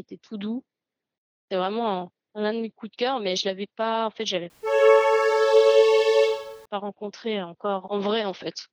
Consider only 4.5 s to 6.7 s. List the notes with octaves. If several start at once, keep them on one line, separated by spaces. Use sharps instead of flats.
A4 C#5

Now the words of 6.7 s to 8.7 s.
pas rencontré encore en vrai en fait.